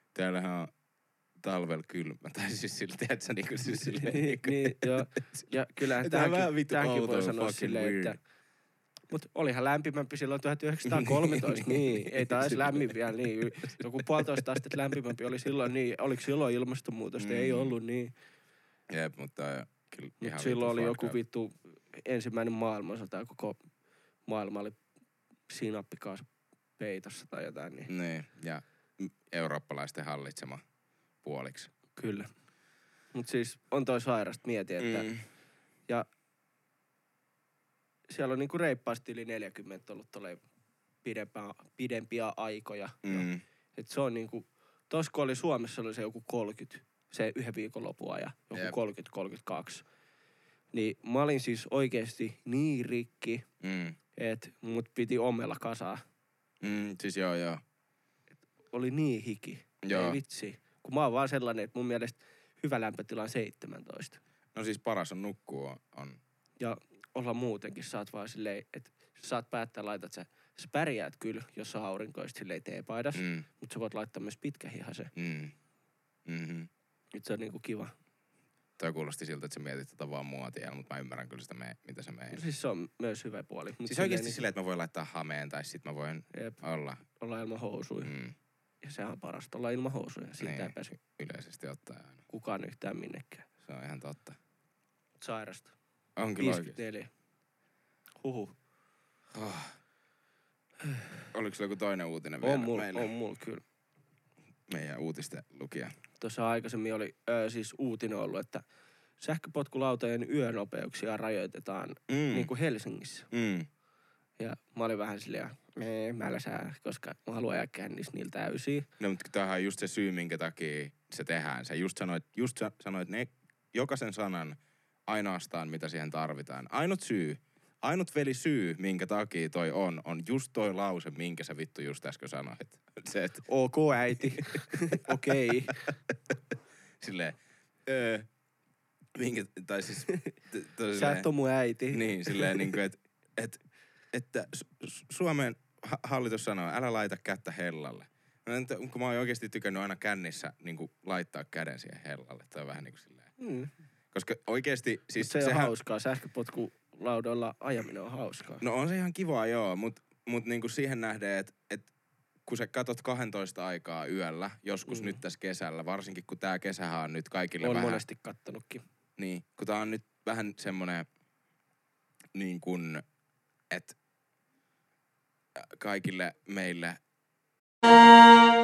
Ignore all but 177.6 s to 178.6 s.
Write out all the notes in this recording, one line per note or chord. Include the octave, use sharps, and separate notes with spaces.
A#3 A#4 F5